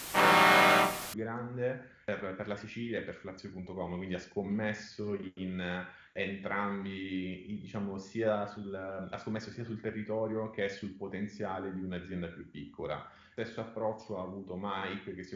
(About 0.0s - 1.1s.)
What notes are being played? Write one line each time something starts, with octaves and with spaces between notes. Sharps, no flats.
A1 B2 E3 F#3 G3 D#4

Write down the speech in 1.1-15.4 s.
grande per, per la Sicilia e per Flazio.com, quindi ha scommesso in entrambi, diciamo, sia sul, ha scommesso sia sul territorio che sul potenziale di un'azienda più piccola. Stesso approccio ha avuto Mike che si